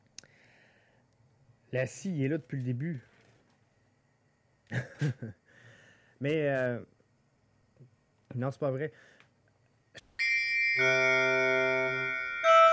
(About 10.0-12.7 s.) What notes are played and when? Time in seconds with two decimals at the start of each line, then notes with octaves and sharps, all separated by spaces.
10.19 A#6 C7 D7
10.77 C3 F6 F#6 C#7
12.44 E5 G6 D7 F#7